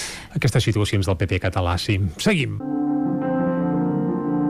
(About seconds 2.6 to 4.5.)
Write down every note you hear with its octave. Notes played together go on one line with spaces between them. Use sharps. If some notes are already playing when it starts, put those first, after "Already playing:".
Already playing: D3 C4
D3
C4
F3
C4
F3
D3
A#3
F3
F3
D3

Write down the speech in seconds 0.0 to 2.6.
Aquestes situacions del PP català, sí. Seguim.